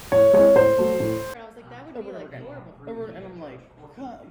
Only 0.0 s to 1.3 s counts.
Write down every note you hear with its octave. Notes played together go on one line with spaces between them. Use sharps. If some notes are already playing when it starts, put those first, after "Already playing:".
A2 C#5
G#3 C4 E4 C#5
A2 C5
F#3 A3
A2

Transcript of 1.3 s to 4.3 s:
and I was like, that would be over and like over again. horrible. Over, and I'm like, cut.